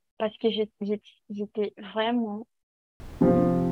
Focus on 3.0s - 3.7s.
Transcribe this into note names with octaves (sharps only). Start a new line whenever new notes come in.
C3 F3 C4